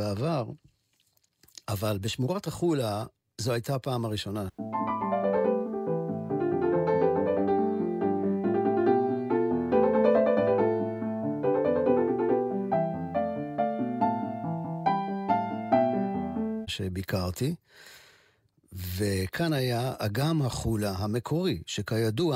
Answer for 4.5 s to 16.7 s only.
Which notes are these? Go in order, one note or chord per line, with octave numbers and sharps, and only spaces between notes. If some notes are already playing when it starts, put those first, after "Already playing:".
A2
A5 C6
A2
B5 D6
G3 A5 C6
D5 F5
G3 B4 D5
A4 C5
A3 G4 B4
A3
G4
E3 G4 B4
A2
D3 G4
F4
F2 G4
F4 A4
E3 A4 C5
A4 C5
F2
G4 B4
G2 A4 C5
B4 D5
G2 G4
G4
A3
F3
G2 G4
G3
A2 F4
G4
A2 G4
F4
B2 G4
B2
B2 F4 A4
E2
A3 G4 B4
A4 C5
A3 A4 C5
B4 D5
A3 C5 E5
B4 D5
A2 B4 D5
G4 B4
A2 F4 A4
A2
A3
D3
D3 G4 B4
A4 C5
E2 B4 D5
A4 C5
B2 G4 B4
F4 A4
B2 G4
F4 A4
B2 G4 B4
G3
E3 E5 G5
F2
A3 D5 F5
D3
A3 D5 F5
B2
A2 F5 A5
A2
E3
E3
G3 G5 B5
G3
A2 F5 A5
A2
B2 E5 G5
G3
E2
A3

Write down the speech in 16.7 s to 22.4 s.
שביקרתי, וכאן היה אגם החולה המקורי, שכידוע